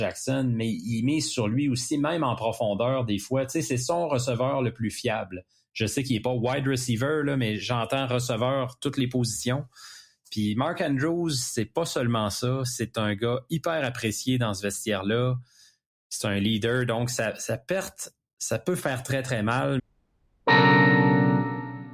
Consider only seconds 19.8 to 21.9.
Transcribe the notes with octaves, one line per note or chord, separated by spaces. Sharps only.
B1 C#3 D4 F#4 A4 A#4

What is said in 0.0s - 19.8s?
Jackson, mais il mise sur lui aussi, même en profondeur, des fois. Tu sais, c'est son receveur le plus fiable. Je sais qu'il est pas wide receiver, là, mais j'entends receveur toutes les positions. Puis Mark Andrews, c'est pas seulement ça, c'est un gars hyper apprécié dans ce vestiaire-là. C'est un leader, donc sa, sa perte ça peut faire très, très mal,